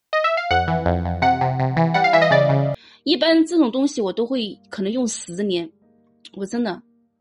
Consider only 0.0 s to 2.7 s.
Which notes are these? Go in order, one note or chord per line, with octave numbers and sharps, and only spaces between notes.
D#5
E5
F5
F2 F#5
E3
F2
F2
C3 F#5
C3
C3
E3
G3 F#5
F5
E3 E5
D#5
C#3 D5
C#3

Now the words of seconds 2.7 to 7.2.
一般这种东西我都会可能用十年，我真的，